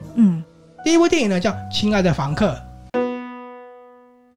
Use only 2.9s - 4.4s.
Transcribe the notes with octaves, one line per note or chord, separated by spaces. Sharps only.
B3